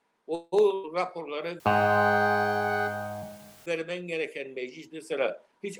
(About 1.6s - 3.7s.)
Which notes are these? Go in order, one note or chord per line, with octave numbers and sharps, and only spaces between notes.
G#2 G#4 F#5 G5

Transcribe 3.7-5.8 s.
vermen gereken meclis mesela hiç